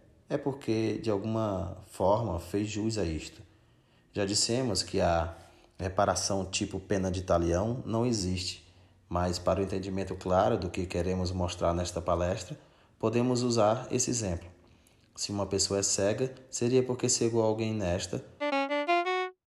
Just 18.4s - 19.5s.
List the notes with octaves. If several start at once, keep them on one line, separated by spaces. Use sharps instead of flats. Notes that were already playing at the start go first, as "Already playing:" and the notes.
D4
C#4
D4
F4
F#4